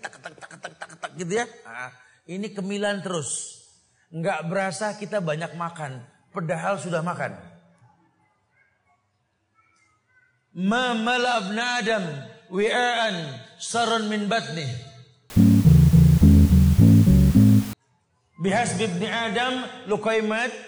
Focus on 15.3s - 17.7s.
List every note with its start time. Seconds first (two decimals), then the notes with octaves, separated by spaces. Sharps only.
15.36 G#2 F#3 A3 C#4
15.65 D#2 C#3 E3
15.93 D#2 C#3 E3
16.21 E2 D#3 G#3 C#4
16.50 D#2 C#3 F#3
16.78 G#2 E3 A3 C#4
17.06 C#2 C#3 F#3
17.35 A2 G#3 C4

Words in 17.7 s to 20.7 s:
Bihasbi ibn adam luqaimat